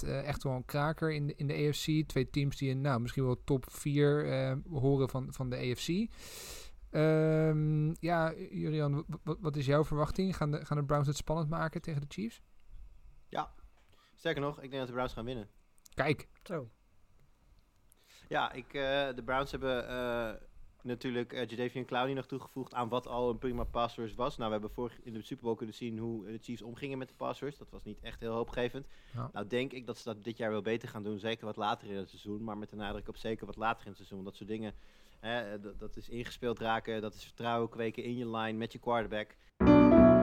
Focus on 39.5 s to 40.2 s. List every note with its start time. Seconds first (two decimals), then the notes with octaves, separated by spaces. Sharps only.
39.60 B1
39.67 D4
39.79 B2
39.91 E4
39.97 B1